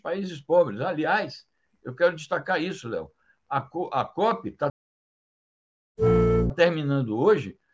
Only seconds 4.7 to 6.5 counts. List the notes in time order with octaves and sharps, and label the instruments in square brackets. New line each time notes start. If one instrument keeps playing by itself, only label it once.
[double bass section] A#1 [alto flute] A4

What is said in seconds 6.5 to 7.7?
terminando hoje,